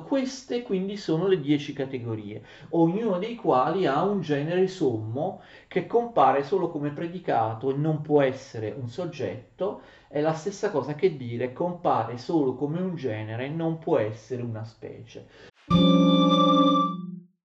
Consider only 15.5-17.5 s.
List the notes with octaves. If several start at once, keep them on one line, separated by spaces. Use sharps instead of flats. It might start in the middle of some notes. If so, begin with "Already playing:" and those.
F3 G3 C#4 D4 C5 D6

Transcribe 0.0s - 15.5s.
Queste quindi sono le dieci categorie, ognuno dei quali ha un genere sommo che compare solo come predicato e non può essere un soggetto, è la stessa cosa che dire compare solo come un genere e non può essere una specie.